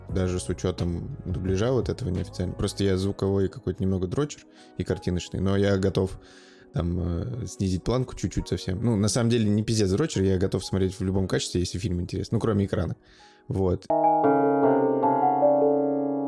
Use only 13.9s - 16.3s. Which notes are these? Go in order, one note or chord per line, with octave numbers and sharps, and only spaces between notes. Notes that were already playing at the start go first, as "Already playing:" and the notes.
Already playing: D#3 E5 G#5
G#5
C#3 A4
A4
C3 A4
A4
C#3 A5
F#5
D5
A4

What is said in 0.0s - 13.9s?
Даже с учетом дубляжа вот этого неофициально. Просто я звуковой какой-то немного дрочер и картиночный, но я готов там э, снизить планку чуть-чуть совсем. Ну, на самом деле, не пиздец дрочер, я готов смотреть в любом качестве, если фильм интересный. Ну, кроме экрана. Вот.